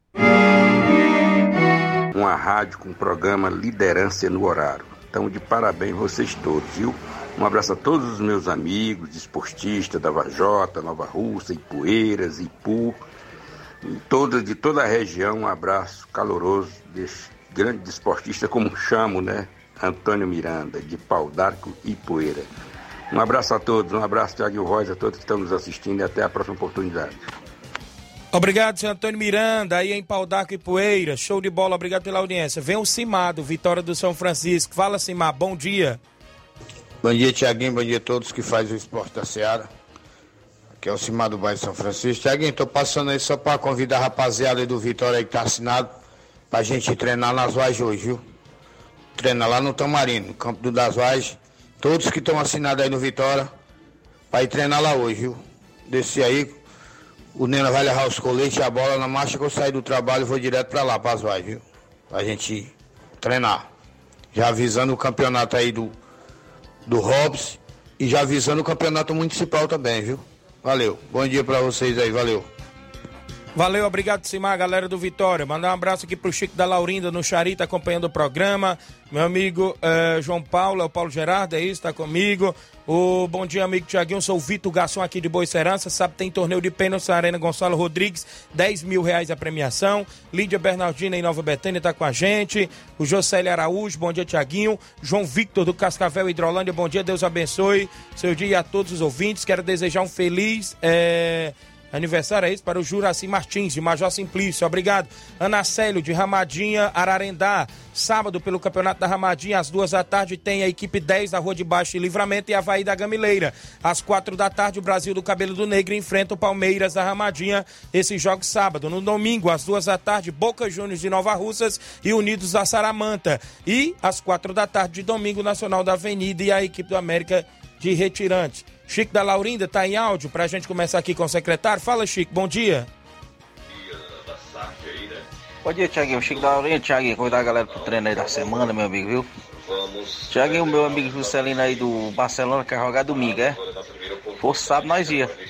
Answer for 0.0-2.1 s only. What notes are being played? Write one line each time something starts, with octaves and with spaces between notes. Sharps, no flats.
A#2 G3 D4 G#4 F5
G3 A#3 D4 D#4
E3 F#4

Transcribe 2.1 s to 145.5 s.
uma rádio com programa Liderança no Horário. Então, de parabéns vocês todos, viu? Um abraço a todos os meus amigos, esportistas da Vajota, Nova Russa, Ipueiras, Ipu, toda, de toda a região, um abraço caloroso desse grande desportista, como chamo, né? Antônio Miranda, de Pau d'Arco e Poeira. Um abraço a todos, um abraço, Tiago Rosa, a todos que estão nos assistindo e até a próxima oportunidade. Obrigado, senhor Antônio Miranda, aí em Pau d'Arco e Poeira. Show de bola, obrigado pela audiência. Vem o Cimado, Vitória do São Francisco. Fala, Cimar, bom dia. Bom dia, Tiaguinho, bom dia a todos que fazem o esporte da Seara. Aqui é o Cimar do bairro São Francisco. Tiaguinho, tô passando aí só para convidar a rapaziada aí do Vitória aí que tá assinado pra gente treinar nas Vagens hoje, viu? Treinar lá no Tamarino, no campo do das Vagens. Todos que estão assinados aí no Vitória, para ir treinar lá hoje, viu? Descer aí o Nena vai levar os coletes e a bola na marcha que eu sair do trabalho e vou direto pra lá, pras vai, viu? Pra gente treinar. Já avisando o campeonato aí do, do Hobbs e já avisando o campeonato municipal também, viu? Valeu. Bom dia pra vocês aí, valeu. Valeu, obrigado, Simar, galera do Vitória. Mandar um abraço aqui pro Chico da Laurinda no Charita, acompanhando o programa. Meu amigo eh, João Paulo, é o Paulo Gerardo, é isso, tá comigo. O bom dia, amigo Tiaguinho. Sou o Vitor Garçom aqui de Boa Serança. Sabe, tem torneio de pênalti na Arena Gonçalo Rodrigues, 10 mil reais a premiação. Lídia Bernardina em Nova Betânia tá com a gente. O Josélio Araújo, bom dia, Tiaguinho. João Victor do Cascavel Hidrolândia, bom dia, Deus abençoe. Seu dia e a todos os ouvintes. Quero desejar um feliz. eh, Aniversário é isso para o Juraci Martins, de Major Simplício. Obrigado. Ana Célio, de Ramadinha, Ararendá. Sábado, pelo Campeonato da Ramadinha, às duas da tarde, tem a equipe 10 da Rua de Baixo e Livramento e Havaí da Gamileira. Às quatro da tarde, o Brasil do Cabelo do Negro enfrenta o Palmeiras da Ramadinha. Esse jogo sábado. No domingo, às duas da tarde, Boca Juniors de Nova Russas e Unidos da Saramanta. E às quatro da tarde de domingo, Nacional da Avenida e a equipe do América de Retirante. Chico da Laurinda está em áudio para a gente começar aqui com o secretário. Fala, Chico, bom dia. Bom dia, Thiaguinho. Chico da Laurinda, Thiaguinho. Convidar a galera pro treino aí da semana, meu amigo, viu? Thiaguinho, meu amigo Juscelino aí do Barcelona, quer jogar domingo, é? Fosse sábado, nós ia.